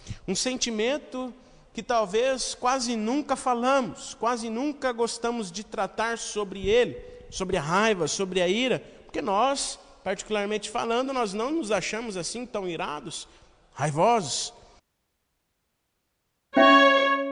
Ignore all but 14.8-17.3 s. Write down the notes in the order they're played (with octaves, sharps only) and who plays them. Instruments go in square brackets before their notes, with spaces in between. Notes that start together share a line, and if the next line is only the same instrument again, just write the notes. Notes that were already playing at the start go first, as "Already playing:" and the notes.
[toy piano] C#4 E5 [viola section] C#5